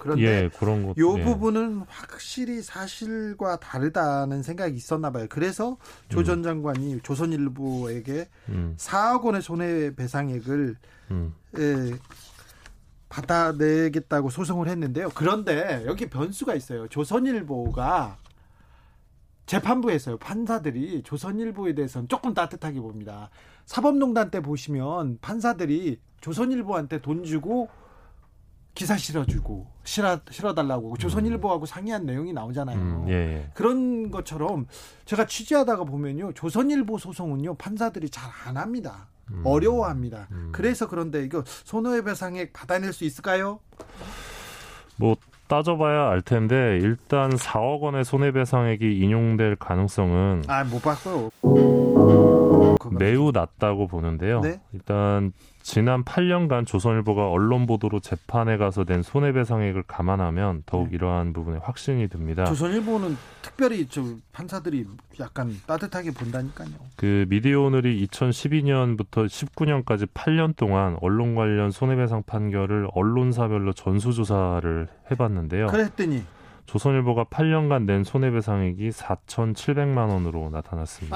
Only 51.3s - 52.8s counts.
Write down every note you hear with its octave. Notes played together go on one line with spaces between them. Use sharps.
C#2 C#3 F#3 B3
G#1 G#2 E3 B3
F#2 D#3 G#3 D#4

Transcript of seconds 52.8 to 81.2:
그건. 매우 낮다고 보는데요. 네? 일단 지난 8년간 조선일보가 언론 보도로 재판에 가서 낸 손해배상액을 감안하면 더욱 네. 이러한 부분에 확신이 듭니다. 조선일보는 특별히 저 판사들이 약간 따뜻하게 본다니까요. 그 미디어오늘이 2012년부터 19년까지 8년 동안 언론 관련 손해배상 판결을 언론사별로 전수조사를 해봤는데요. 그랬더니 조선일보가 8년간 낸 손해배상액이 4,700만 원으로 나타났습니다.